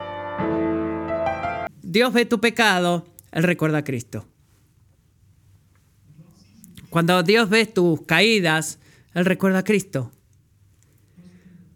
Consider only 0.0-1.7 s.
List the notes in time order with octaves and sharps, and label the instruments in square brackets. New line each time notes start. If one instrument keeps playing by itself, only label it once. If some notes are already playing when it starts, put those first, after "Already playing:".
Already playing: [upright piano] G2 F3 D5
F2 E3 A3
E5
G5
F5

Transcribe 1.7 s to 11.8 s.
Dios ve tu pecado, Él recuerda a Cristo. Cuando Dios ve tus caídas, Él recuerda a Cristo.